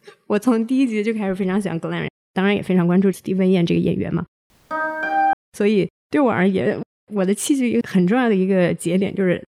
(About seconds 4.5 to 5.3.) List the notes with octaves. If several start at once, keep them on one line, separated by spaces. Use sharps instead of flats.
D#4
G5